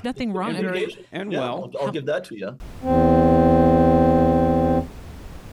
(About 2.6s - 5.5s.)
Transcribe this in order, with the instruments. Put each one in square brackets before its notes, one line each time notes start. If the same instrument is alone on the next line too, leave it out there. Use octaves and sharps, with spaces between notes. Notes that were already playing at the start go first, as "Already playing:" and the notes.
[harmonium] E2 C4